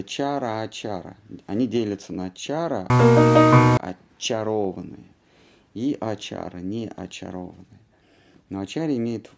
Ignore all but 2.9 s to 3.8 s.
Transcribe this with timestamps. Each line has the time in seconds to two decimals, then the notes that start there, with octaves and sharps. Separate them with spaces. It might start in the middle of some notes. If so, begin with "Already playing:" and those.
Already playing: B2
2.99 A#3
3.16 D#4
3.35 D#4
3.52 B2